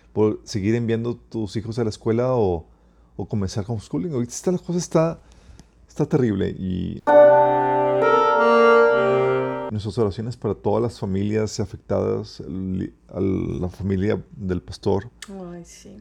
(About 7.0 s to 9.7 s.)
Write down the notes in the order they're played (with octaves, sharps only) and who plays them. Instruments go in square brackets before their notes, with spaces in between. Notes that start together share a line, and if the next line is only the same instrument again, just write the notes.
[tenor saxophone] C3 [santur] D4 F#5
[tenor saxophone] A4 [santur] A#4
[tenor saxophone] A#3
C3